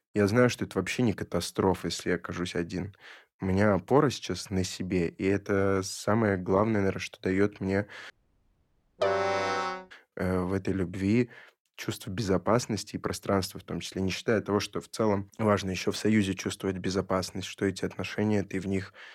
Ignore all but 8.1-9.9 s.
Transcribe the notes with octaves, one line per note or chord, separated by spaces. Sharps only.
G2 F#3 C4 D5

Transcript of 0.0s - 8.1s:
я знаю, что это вообще не катастрофа, если я окажусь один. У меня опора сейчас на себе, и это самое главное, наверное, что дает мне